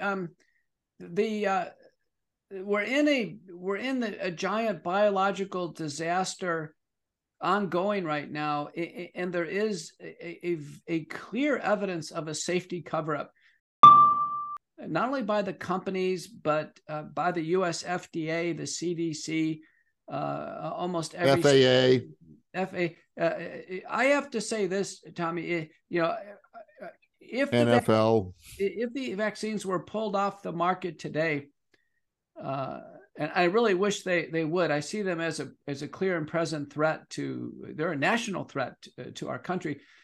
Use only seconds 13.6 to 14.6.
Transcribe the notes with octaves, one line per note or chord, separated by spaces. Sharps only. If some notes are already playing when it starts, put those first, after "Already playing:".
D6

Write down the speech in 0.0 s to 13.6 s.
Um, the uh, we're in a we're in the, a giant biological disaster ongoing right now, and there is a, a, a clear evidence of a safety cover up,